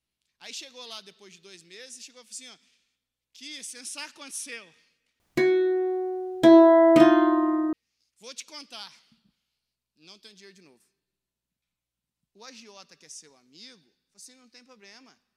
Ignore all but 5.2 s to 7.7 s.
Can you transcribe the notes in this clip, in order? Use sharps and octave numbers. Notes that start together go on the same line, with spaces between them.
F#4
E4
D#4 F4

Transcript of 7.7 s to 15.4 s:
Vou te contar. não tenho dinheiro de novo. O agiota que é seu amigo, falou assim, não tem problema,